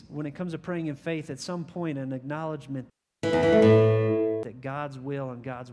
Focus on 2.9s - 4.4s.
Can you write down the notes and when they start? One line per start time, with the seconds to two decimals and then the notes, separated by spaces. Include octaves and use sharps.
3.23 E3
3.33 E2
3.43 E3
3.52 A3
3.62 A2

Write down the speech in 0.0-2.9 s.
when it comes to praying in faith, at some point, an acknowledgement